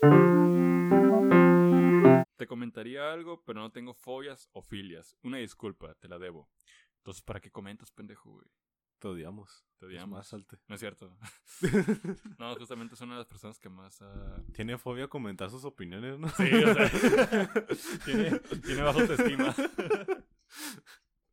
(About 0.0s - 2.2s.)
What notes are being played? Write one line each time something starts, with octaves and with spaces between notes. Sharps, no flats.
D3 A4
F3 G4
D4
C4
G3 C4
C4
A3
C4
F3
C4
C4
F4
G4
C3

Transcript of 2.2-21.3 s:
Te comentaría algo, pero no tengo fobias o filias. Una disculpa, te la debo. Entonces, ¿para qué comentas, pendejo, güey? Te odiamos. Te odiamos. más salte. No es cierto. No, justamente es una de las personas que más... Tiene fobia a comentar sus opiniones, ¿no? Sí, o sea, tiene, tiene bajo autoestima.